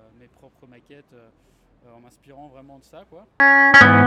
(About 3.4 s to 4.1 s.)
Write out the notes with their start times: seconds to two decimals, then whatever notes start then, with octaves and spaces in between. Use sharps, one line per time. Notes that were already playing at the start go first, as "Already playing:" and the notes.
Already playing: C#4
3.74 C#4
3.81 G#2 E3 B3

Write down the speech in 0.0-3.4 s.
mes propres maquettes en m'inspirant vraiment de ça, quoi.